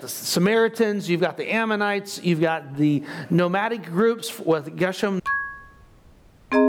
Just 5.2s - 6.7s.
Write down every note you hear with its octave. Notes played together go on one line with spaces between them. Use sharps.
C#6 G#6
C4 G#4 D#5 A#5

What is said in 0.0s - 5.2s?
the Samaritans, you've got the Ammonites, you've got the nomadic groups with Geshem,